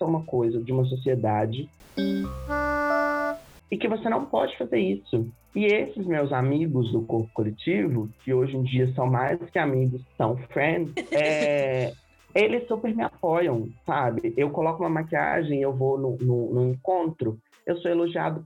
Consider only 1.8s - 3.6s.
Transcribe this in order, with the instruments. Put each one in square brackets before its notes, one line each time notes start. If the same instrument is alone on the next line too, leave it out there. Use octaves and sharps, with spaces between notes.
[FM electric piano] G3 C#4
C2
[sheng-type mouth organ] D4
[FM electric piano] E5